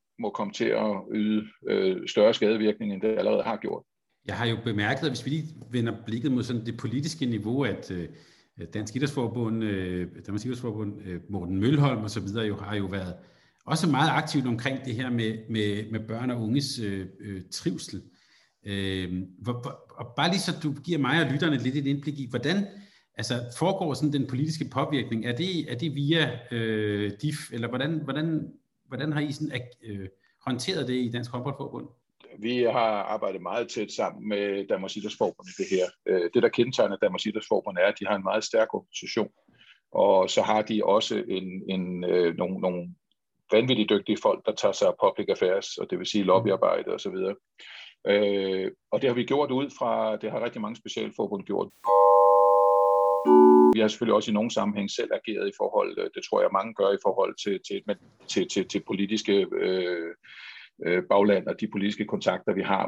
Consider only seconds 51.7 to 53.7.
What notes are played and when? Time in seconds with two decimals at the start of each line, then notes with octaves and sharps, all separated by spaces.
51.84 B4 D5 G#5 A#5 C6
53.25 A#3 D4 F#4 G#5 A5 B5